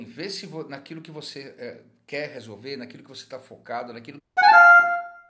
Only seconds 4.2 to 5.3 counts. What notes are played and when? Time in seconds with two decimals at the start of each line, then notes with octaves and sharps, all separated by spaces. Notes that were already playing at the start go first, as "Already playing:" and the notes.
4.37 F#5
4.42 G#5
4.48 A5
4.53 F5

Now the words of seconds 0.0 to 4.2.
vê se naquilo que você é, quer resolver, naquilo que você está focado, naquilo